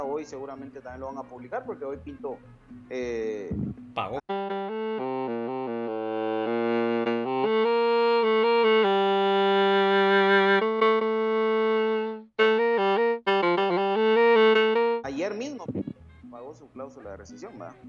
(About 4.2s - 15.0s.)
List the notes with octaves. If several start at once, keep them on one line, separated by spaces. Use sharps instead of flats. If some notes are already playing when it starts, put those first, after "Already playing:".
G3
G3
A3
C3
A#2
C3
A#2
A2
A#2
A#2
C3
A3
A#3
A3
A#3
A3
G3
A3
A3
A3
A3
A#3
G3
A#3
G3
F3
G3
F3
G3
A3
A#3
A3
A3
A#3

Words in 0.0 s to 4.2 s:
Hoy seguramente también lo van a publicar porque hoy Pinto eh, pagó.